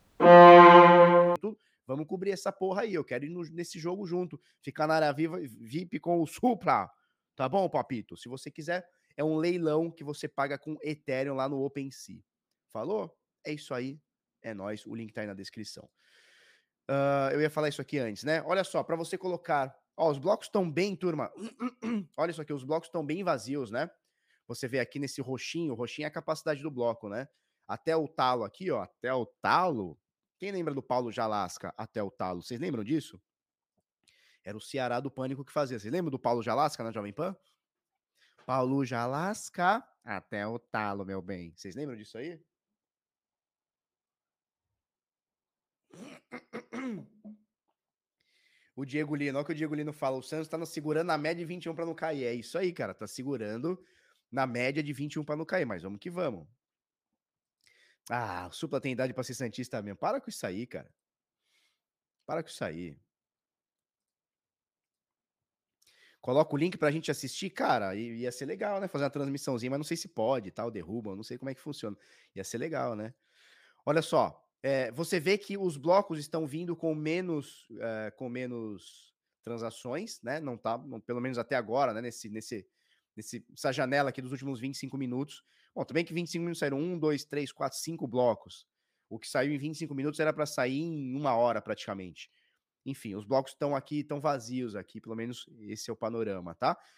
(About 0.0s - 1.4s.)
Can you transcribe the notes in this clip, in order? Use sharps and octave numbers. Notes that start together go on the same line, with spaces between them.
F3